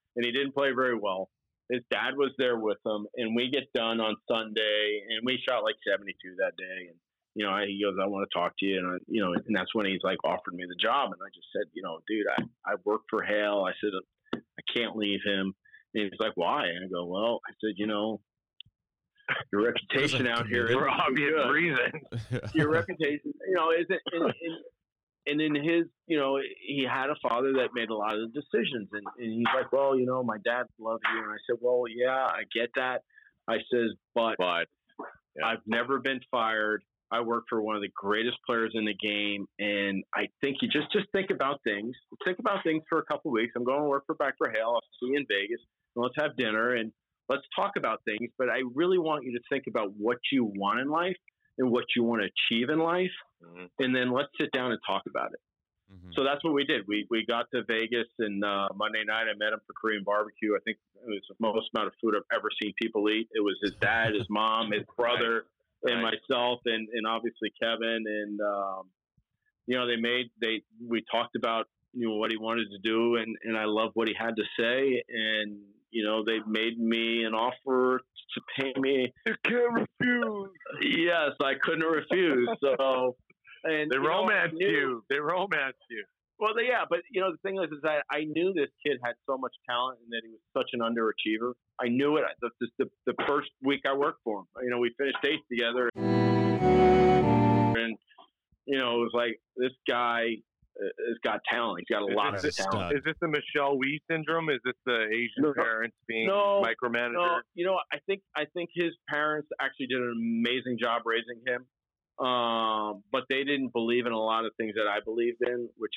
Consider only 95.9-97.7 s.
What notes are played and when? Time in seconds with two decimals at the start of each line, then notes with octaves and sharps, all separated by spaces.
95.98 A#2 G3 B3 E4
96.60 D2 D3 F#3 B3 F#4
97.24 A#2 G3 A#3 D4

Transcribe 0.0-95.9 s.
and he didn't play very well. His dad was there with him, and we get done on Sunday, and we shot like seventy two that day, and you know, he goes, "I want to talk to you," and I, you know, and that's when he's like offered me the job, and I just said, you know, dude, I I work for Hale. I said I can't leave him, and he's like, why? And I go, well, I said, you know, your reputation out here is For obvious good. reasons. Your reputation, you know, isn't. And, and, and in his, you know, he had a father that made a lot of the decisions, and, and he's like, well, you know, my dad loves you, and I said, well, yeah, I get that. I says, but But Yeah. I've never been fired. I work for one of the greatest players in the game, and I think you just just think about things. Think about things for a couple of weeks. I'm going to work for back for Hale. I'll see you in Vegas, and let's have dinner and let's talk about things. But I really want you to think about what you want in life and what you want to achieve in life, Mhm. and then let's sit down and talk about it. Mhm. So that's what we did. We we got to Vegas and uh, Monday night I met him for Korean barbecue. I think it was the most amount of food I've ever seen people eat. It was his dad, his mom, his brother, and Right. myself, and and obviously Kevin. And um, you know they made they we talked about you know what he wanted to do, and and I love what he had to say. And you know they made me an offer to pay me. you can't refuse. Yes, I couldn't refuse. So. And They know, romanced you. They romanced you. well, they- yeah, but you know the thing is, is that I knew this kid had so much talent and that he was such an underachiever. I knew it. The, the, the, first week I worked for him, you know, we finished eighth together,